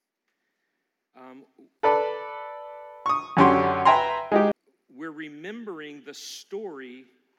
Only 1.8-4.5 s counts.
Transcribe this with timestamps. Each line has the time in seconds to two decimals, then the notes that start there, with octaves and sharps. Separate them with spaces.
1.83 A4 B4 D5 A5
3.06 C#6 D#6
3.37 F#2 D3 C#4 D4 G4 C6
3.85 B4 E5 G5 G#5 A#5 C6
4.32 G#3 D#4 G4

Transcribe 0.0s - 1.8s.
um,